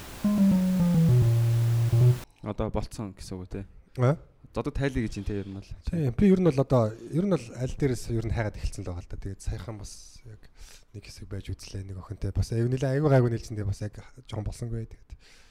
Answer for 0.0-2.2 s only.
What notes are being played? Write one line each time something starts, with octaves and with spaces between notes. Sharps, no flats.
G#3
G3
F#3
F3
E3
B2
A#2
A#2
B2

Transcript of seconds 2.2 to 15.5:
Одоо болцсон гэсэн үг те. Аа зодог тайлыг гэж юм те ер нь бол. Тийм би ер нь бол одоо ер нь бол аль дээрээс ер нь хайгаад эхэлсэн л байгаа л да. Тэгээд саяхан бас яг нэг хэсэг байж үзлээ нэг охинтой бас аюу нэлээ аюу гайгүй нэлсэн дээ бас яг жоон болсонгүй тэгээд.